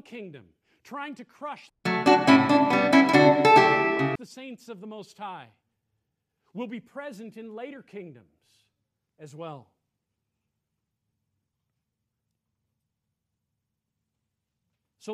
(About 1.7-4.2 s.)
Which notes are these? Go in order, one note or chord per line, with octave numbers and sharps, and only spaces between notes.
F#3 A3
D4 F#4
A2 C#4 E4
D4
G3 B3
C#4 E4
E4
D3 D4 F#4
A4
F#3 A3 E4 G4
C#3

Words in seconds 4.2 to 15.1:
the saints of the Most High, will be present in later kingdoms as well. So